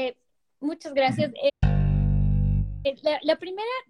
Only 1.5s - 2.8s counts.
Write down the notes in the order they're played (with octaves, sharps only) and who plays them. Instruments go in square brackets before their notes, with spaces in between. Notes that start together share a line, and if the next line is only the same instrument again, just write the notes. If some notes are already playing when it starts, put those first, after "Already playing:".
[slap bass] G1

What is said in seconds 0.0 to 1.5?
muchas gracias.